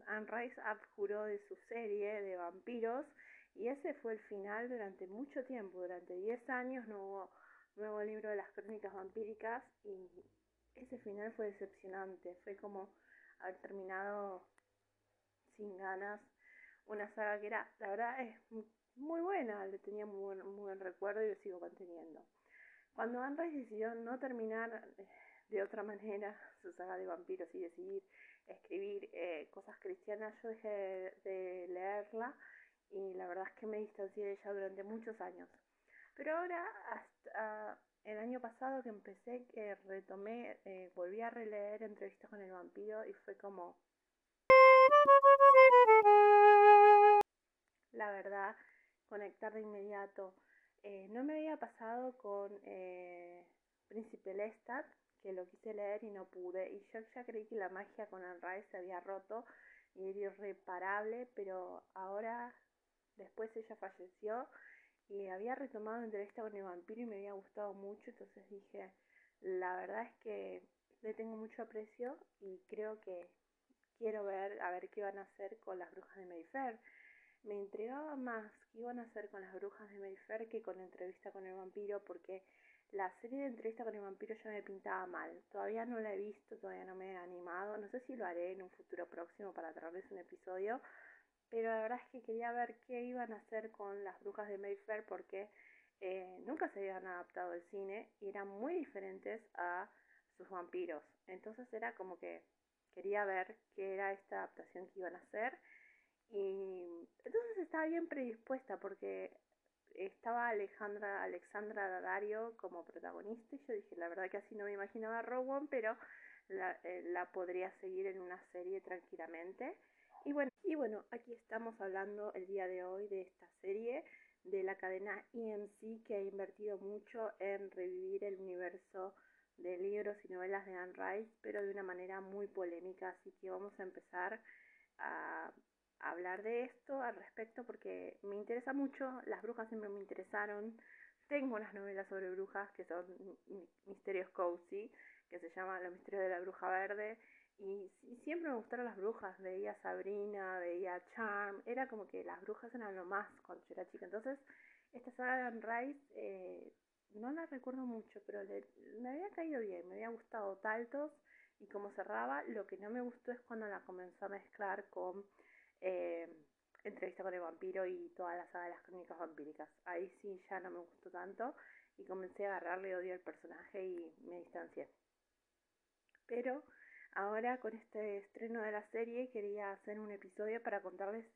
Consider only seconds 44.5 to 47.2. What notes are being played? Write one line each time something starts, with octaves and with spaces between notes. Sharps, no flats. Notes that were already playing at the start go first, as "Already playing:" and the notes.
Already playing: C5 C6
D5 D6
C#5 C#6
C#5 C#6
C#5 C#6
C5 C6
B4 B5
A4 A5
G#4 G#5